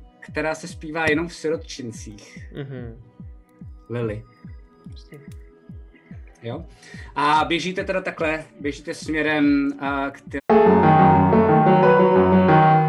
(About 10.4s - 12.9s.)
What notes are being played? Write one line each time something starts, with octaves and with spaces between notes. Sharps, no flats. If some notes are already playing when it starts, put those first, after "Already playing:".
A3 G#4
F#2
D#3
F#2
F#2
A3
D#3
F#3
F#3 B4
F#3
F#2
F#3
D#3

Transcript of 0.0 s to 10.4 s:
která se zpívá jenom v sirotčincích. Mhm. Lily. Jo? A běžíte teda takhle, běžíte směrem uh, k, t,